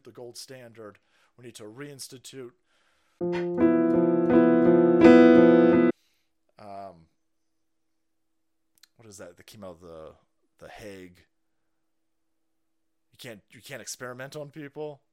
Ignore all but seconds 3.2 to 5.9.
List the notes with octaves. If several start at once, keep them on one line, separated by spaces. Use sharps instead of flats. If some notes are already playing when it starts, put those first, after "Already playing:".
F3
B3 E4
F3
B3 E4
F3
B3 E4
F3
B3